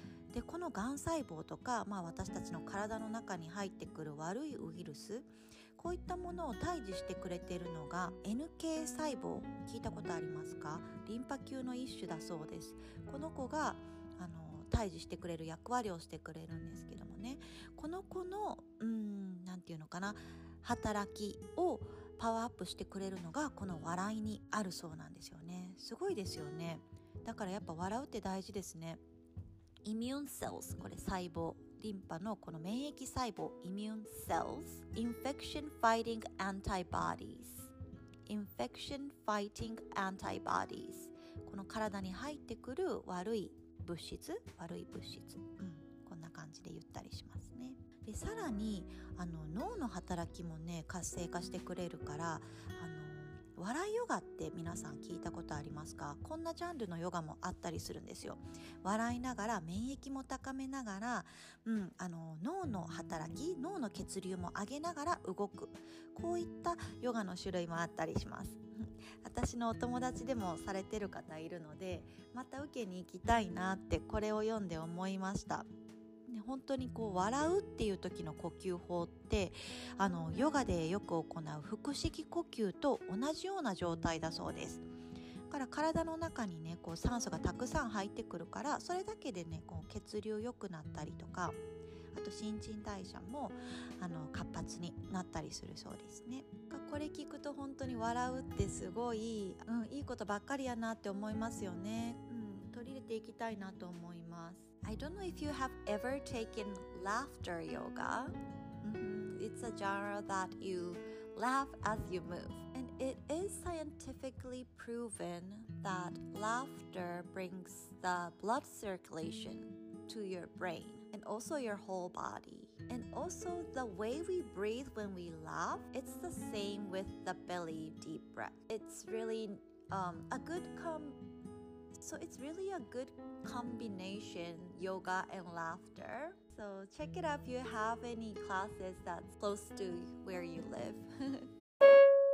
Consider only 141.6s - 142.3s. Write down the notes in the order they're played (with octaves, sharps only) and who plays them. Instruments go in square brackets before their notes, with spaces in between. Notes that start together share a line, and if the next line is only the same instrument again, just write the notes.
[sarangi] C#5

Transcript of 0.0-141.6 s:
でこのがん細胞とか、まあ、私たちの体の中に入ってくる悪いウイルス こういったものを退治してくれているのが NK 細胞。聞いたことありますか？リンパ球の一種だそうです。この子があの退治してくれる役割をしてくれるんですけどもね。この子のうん何て言うのかな？働きをパワーアップしてくれるのがこの笑いにあるそうなんですよね。すごいですよね。だからやっぱ笑うって大事ですね。immune cells これ細胞リンパのこの免疫細胞 immune cells infection-fighting antibodies infection-fighting antibodies この体に入ってくる悪い物質悪い物質、うん、感じで言ったりしますね。でさらにあの脳の働きもね活性化してくれるからあの笑いヨガって皆さん聞いたことありますか？こんなジャンルのヨガもあったりするんですよ。笑いながら免疫も高めながら、うん、あの脳の働き脳の血流も上げながら動く。こういったヨガの種類もあったりします。私のお友達でもされてる方いるのでまた受けに行きたいなってこれを読んで思いました。ね、本当にこう笑うっていう時の呼吸法ってあのヨガでよく行う腹式呼吸と同じような状態だそうです。だから体の中にねこう酸素がたくさん入ってくるからそれだけでねこう血流良くなったりとかあと新陳代謝もあの活発になったりするそうですね。これ聞くと本当に笑うってすごい、うん、いいことばっかりやなって思いますよね。うん、取り入れていきたいなと思います。I don't know if you have ever taken laughter yoga. Mm-hmm. It's a genre that you laugh as you move. And it is scientifically proven that laughter brings the blood circulation to your brain and also your whole body. And also, the way we breathe when we laugh, it's the same with the belly deep breath. It's really um, a good com so it's really a good combination yoga and laughter. So check it out if you have any classes that's close to where you live.